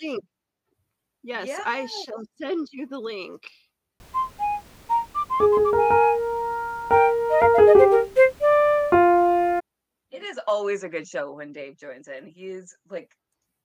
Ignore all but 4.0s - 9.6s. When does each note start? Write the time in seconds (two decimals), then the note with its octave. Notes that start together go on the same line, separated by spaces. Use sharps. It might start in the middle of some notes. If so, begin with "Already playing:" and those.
4.14 C6
4.40 G#5
4.90 A#5
5.15 D6
5.30 C6
5.40 G#4 D6
5.52 C6
5.57 G#4
5.65 D6
5.73 A#4 G#5
5.90 A#4
6.91 A#4 G5
7.30 D#5
7.41 A#4 F5
7.54 F5
7.58 G#4
7.67 D#5
7.75 G4 C5
7.92 A#4
8.16 C5
8.41 D5
8.92 F4